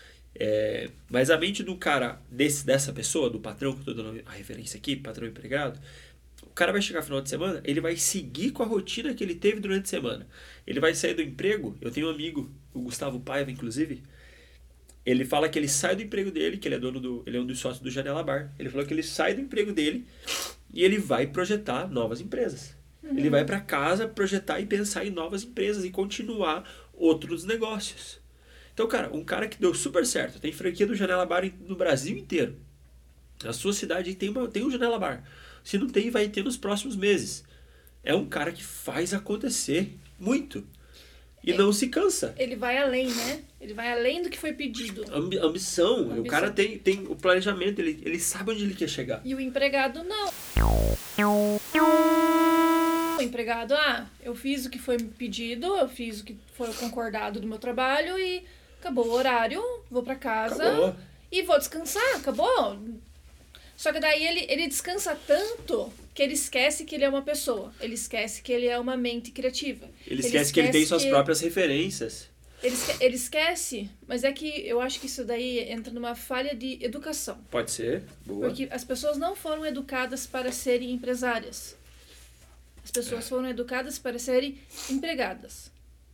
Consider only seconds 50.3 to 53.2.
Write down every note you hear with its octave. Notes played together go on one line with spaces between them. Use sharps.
A1
G#3
D#4 E4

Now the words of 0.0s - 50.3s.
É, mas a mente do cara, desse, dessa pessoa, do patrão, que eu tô dando a referência aqui, patrão empregado, o cara vai chegar final de semana, ele vai seguir com a rotina que ele teve durante a semana. Ele vai sair do emprego. Eu tenho um amigo, o Gustavo Paiva, inclusive. Ele fala que ele sai do emprego dele, que ele é dono do. Ele é um dos sócios do Janela Bar. Ele falou que ele sai do emprego dele e ele vai projetar novas empresas. Ele vai para casa projetar e pensar em novas empresas e continuar outros negócios. Então, cara, um cara que deu super certo, tem franquia do Janela Bar no Brasil inteiro. Na sua cidade tem, uma, tem um Janela Bar. Se não tem, vai ter nos próximos meses. É um cara que faz acontecer muito. E É. não se cansa. Ele vai além, né? Ele vai além do que foi pedido. Ambi- ambição. O Ambição. cara tem, tem o planejamento, ele, ele sabe onde ele quer chegar. E o empregado não.